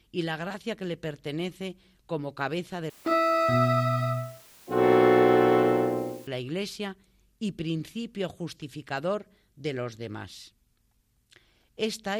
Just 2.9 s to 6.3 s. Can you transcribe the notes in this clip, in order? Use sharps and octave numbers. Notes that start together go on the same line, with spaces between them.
E4 E5 D#6
B2
B1 A#2 C4 F#4 A4